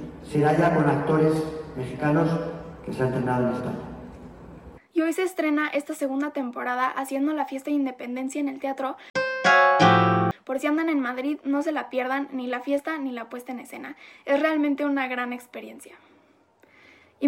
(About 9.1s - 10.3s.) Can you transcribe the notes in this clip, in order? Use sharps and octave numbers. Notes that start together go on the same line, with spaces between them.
C5
F#4 C#5 E5 F5 G#5
A2 F3 F#4 G4 E5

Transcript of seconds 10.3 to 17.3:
Por si andan en Madrid, no se la pierdan ni la fiesta ni la puesta en escena. Es realmente una gran experiencia. Y